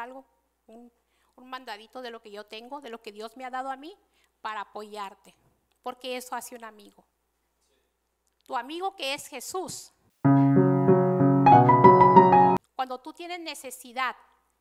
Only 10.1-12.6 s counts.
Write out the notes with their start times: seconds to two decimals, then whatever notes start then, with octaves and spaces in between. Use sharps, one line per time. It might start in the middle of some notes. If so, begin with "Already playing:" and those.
10.25 C#3
10.56 F#3
10.88 F#3
11.20 C#3
11.46 G#5
11.52 B2 F#5
11.69 B5
11.84 F#3 B5
12.01 B5
12.16 F#3 A#5
12.32 G#5